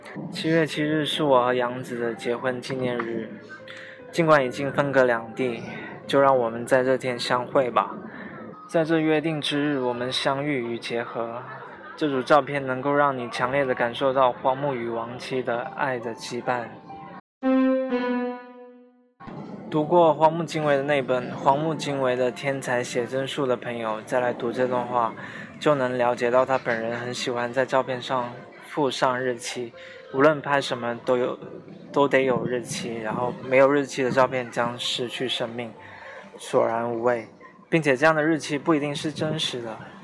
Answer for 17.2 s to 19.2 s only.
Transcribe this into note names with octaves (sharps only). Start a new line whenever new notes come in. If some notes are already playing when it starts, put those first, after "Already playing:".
C4
B3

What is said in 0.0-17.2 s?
：“七月七日是我和杨子的结婚纪念日。尽管已经分隔两地，就让我们在这天相会吧。在这约定之日，我们相遇与结合。这组照片能够让你强烈的感受到荒木与亡妻的爱的羁绊。”